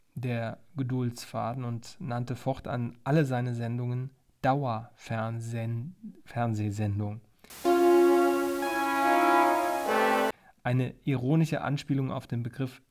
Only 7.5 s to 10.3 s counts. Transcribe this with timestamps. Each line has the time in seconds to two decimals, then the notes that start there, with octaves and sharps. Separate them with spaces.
7.65 C#4 F4
8.62 C#4 E4 G#5
9.03 D#4 F4
9.85 A3 C4 G4 B4 D5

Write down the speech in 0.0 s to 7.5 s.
der Geduldsfaden und nannte fortan alle seine Sendungen Dauerfernsehsendung.